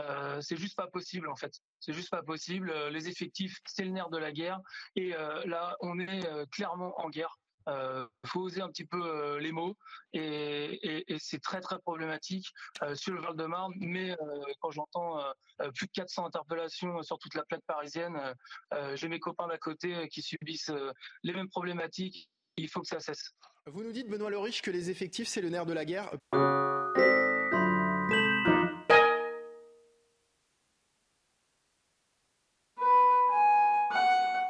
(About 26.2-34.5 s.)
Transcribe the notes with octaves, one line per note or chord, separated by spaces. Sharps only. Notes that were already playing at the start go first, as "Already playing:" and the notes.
C#3 F#4 D6 D#6 F#6
G#1 C4 A4 D5 A#6 B6
F#2 D3 F#3 F4 E5 B5 C6 G6
C3 G#3 A4 G6 B6 E7 F#7
F3 D#4 F4 A#5 D6 F#6 G6
A#4 D#5 G#5
B4
G#5
F#5